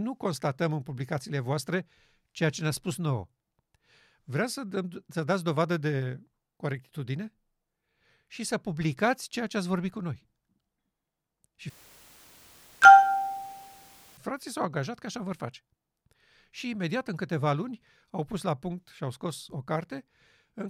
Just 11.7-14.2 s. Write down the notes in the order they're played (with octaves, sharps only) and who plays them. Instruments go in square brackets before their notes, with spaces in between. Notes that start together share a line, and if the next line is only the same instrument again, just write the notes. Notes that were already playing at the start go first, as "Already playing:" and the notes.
[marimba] G5 F6 G6